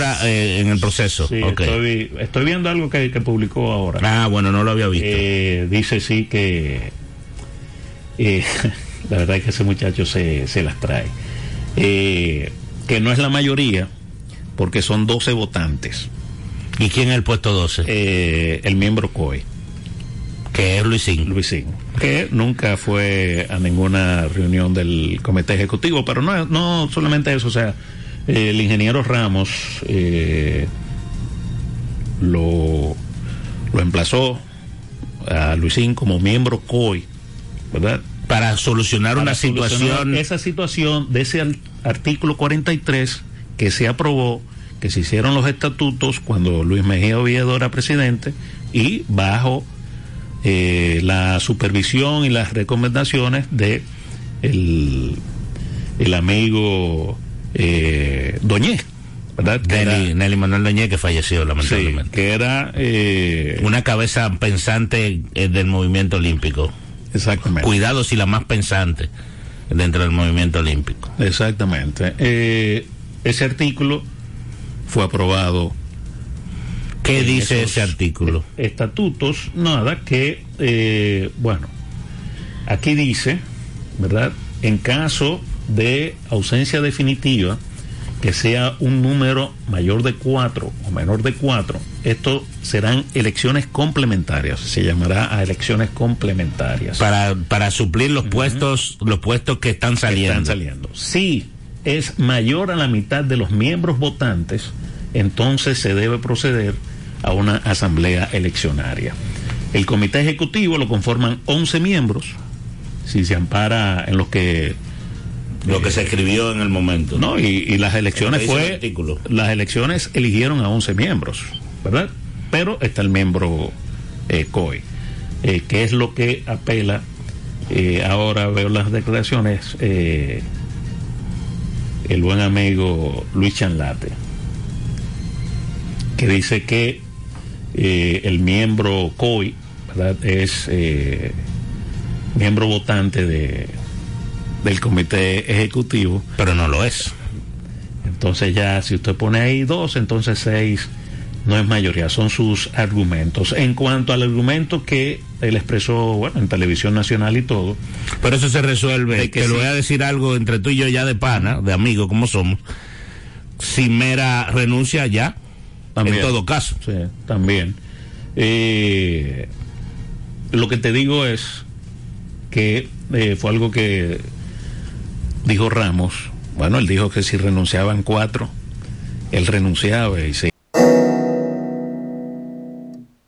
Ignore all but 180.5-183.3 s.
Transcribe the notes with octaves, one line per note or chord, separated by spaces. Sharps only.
D#3 E3 F#3 B3 C#4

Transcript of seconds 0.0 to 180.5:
a, eh, en el proceso. sí, Ok. estoy, estoy viendo algo que, que publicó ahora. Ah, bueno, no lo había visto. Eh, dice sí que eh, la verdad es que ese muchacho se, se las trae. Eh, que no es la mayoría, porque son 12 votantes. ¿Y quién es el puesto 12? Eh, el miembro COE. que es Luisín. Luisín, que nunca fue a ninguna reunión del comité ejecutivo, pero no, no solamente eso, o sea, el ingeniero Ramos eh, lo, lo emplazó a Luisín como miembro COI, ¿verdad? Para solucionar Para una solucionar situación. Esa situación de ese artículo 43 que se aprobó, que se hicieron los estatutos cuando Luis Mejía Oviedo era presidente y bajo eh, la supervisión y las recomendaciones de el, el amigo eh, Doñé, ¿verdad? Nelly, era- Nelly Manuel Doñé que falleció sí, lamentablemente. que era eh, Una cabeza pensante eh, del movimiento olímpico. Exactamente. Cuidado si la más pensante dentro del movimiento olímpico. Exactamente. Eh, ese artículo fue aprobado. ¿Qué dice ese artículo? Estatutos, nada, que, eh, bueno, aquí dice, ¿verdad? En caso de ausencia definitiva, que sea un número mayor de cuatro o menor de cuatro, esto serán elecciones complementarias, se llamará a elecciones complementarias. Para, para suplir los puestos, los puestos que están que saliendo. están saliendo. Si es mayor a la mitad de los miembros votantes, entonces se debe proceder a una asamblea eleccionaria. El comité ejecutivo lo conforman 11 miembros, si se ampara en los que Lo que se escribió en el momento. no y, y las elecciones el fue artículo. las elecciones eligieron a 11 miembros, ¿verdad? Pero está el miembro eh, COI, eh, que es lo que apela. eh, ahora veo las declaraciones. eh, el buen amigo Luis Chanlate, que dice que eh, el miembro COI ¿verdad? es eh, miembro votante de, del comité ejecutivo. Pero no lo es. Entonces ya si usted pone ahí dos, entonces seis no es mayoría, son sus argumentos. En cuanto al argumento que él expresó, bueno, en televisión nacional y todo, Pero eso se resuelve. Que Te lo sí. voy a decir algo entre tú y yo ya de pana, de amigo como somos. Si mera renuncia ya, También. en todo caso. sí, también. Eh, lo que te digo es que eh, fue algo que dijo Ramos. Bueno, él dijo que si renunciaban cuatro, él renunciaba y se